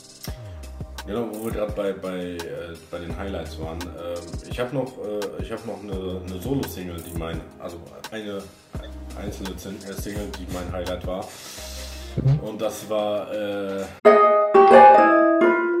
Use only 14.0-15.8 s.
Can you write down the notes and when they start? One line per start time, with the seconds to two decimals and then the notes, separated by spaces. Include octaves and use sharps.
14.05 G#4 D#5 F#5
14.54 F#4 G4
14.71 B4 C5 D5 G#5
14.94 E4 D#5
15.41 F4 B4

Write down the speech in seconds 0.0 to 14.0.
genau, wo wir gerade bei, bei, äh, bei den Highlights waren. Ähm, ich habe noch, äh, ich hab noch eine, eine Solo-Single, die mein, also eine einzelne äh, Single, die mein Highlight war. Und das war äh,